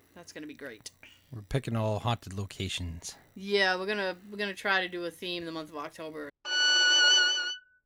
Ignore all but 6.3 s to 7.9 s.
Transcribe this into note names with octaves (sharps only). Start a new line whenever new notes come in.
F#6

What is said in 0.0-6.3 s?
that's gonna be great. We're picking all haunted locations. Yeah, we're gonna we're gonna try to do a theme the month of October.